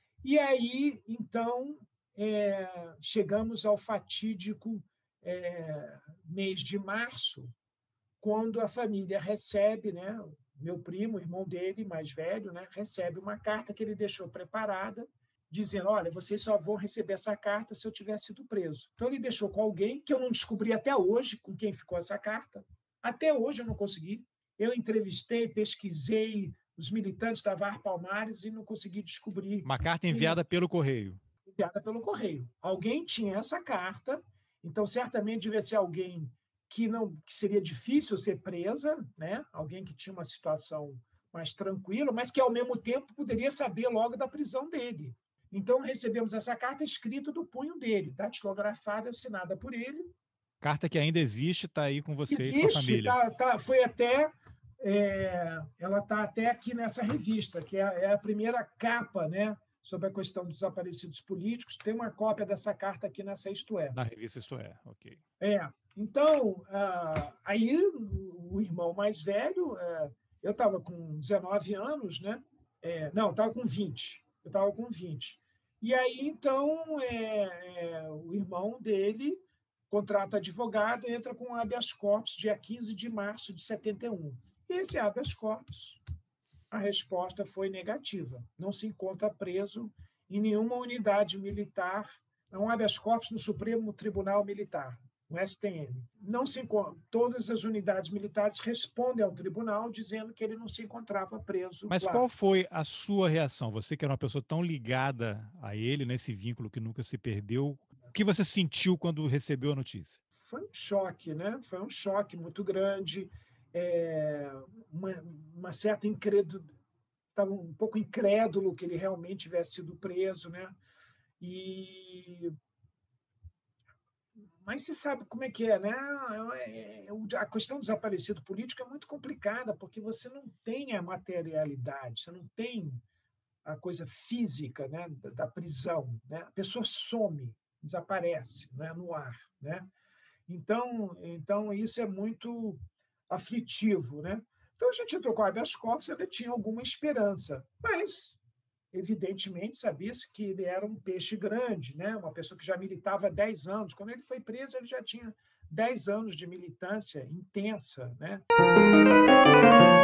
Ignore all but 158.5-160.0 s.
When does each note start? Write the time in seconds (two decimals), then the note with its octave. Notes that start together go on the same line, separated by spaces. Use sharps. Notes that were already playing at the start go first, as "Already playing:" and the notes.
Already playing: A#4
158.58 F3
158.76 G#3
158.93 D#4
159.06 C5
159.10 D#4 B4
159.28 C4 C#5
159.45 D3 D5
159.54 B4
159.63 A#3 C5
159.72 C#5
159.79 F3